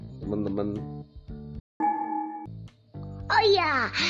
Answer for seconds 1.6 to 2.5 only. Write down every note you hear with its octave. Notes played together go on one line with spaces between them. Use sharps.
D#4 G#5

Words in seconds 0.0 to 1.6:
Teman-teman.